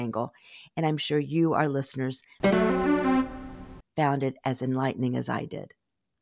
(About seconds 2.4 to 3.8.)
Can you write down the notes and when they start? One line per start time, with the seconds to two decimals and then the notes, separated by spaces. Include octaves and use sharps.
2.44 G3
2.52 F#3 A3
2.70 C4
2.86 D4
3.04 C4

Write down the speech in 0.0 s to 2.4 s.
angle, and I'm sure you, our listeners,